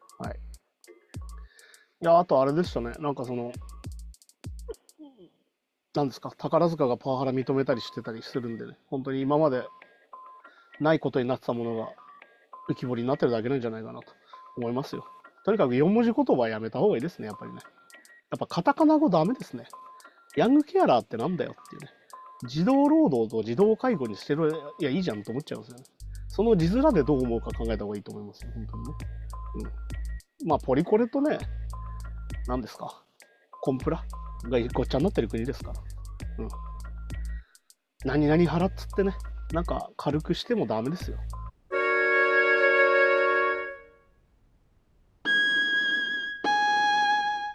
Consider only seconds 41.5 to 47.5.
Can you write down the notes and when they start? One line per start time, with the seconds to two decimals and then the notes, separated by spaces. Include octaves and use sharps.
41.73 D4 F#4 A#4 C#5
45.26 G#6
46.45 G#5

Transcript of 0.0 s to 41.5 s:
はい。いや、あとあれでしたね。なんかその、なんですか、宝塚がパワハラ認めたりしてたりするんでね、本当に今までないことになってたものが浮き彫りになってるだけなんじゃないかなと思いますよ。とにかく4文字言葉はやめた方がいいですね、やっぱりね。やっぱカタカナ語ダメですね。ヤングケアラーってなんだよっていうね。児童労働と児童介護にしてる、いや、いいじゃんと思っちゃうんですよね。その字面でどう思うか考えた方がいいと思いますよ、本当にね。うん。まあ、ポリコレとね、何ですか、コンプラ？がごっちゃになってる国ですから。うん。何々払っつってね、なんか軽くしてもダメですよ。